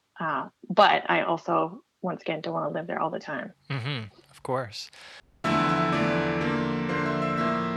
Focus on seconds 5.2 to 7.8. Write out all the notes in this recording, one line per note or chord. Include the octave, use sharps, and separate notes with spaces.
E2 D3 F3 A3 E4 E5 E6
E5 E6
E2 D3 F3 A3 E4 D5 D6
D3 F3 A#3
D3 F3 A#3 C5 C6
E5 E6
E5 E6
A2 F3 A#3 E5 E6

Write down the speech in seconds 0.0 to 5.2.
Uh, but I also, once again, don't want to live there all the time. Mm-hmm, of course.